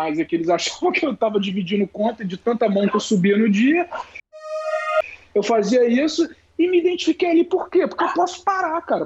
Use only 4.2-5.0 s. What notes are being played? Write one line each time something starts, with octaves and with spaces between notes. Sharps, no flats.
D#5
F5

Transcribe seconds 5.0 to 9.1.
Eu fazia isso e me identifiquei ali por quê? Porque eu posso parar, cara.